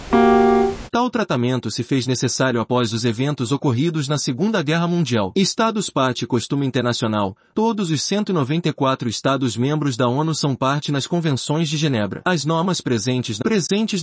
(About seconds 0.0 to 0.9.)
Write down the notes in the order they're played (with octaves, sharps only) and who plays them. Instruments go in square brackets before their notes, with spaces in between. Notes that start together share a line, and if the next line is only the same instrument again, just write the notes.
[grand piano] A#3 [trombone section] F#4 G4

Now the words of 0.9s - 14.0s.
Tal tratamento se fez necessário após os eventos ocorridos na Segunda Guerra Mundial. Estados parte costume internacional. Todos os 194 Estados-membros da ONU são parte nas convenções de Genebra. As normas presentes, presentes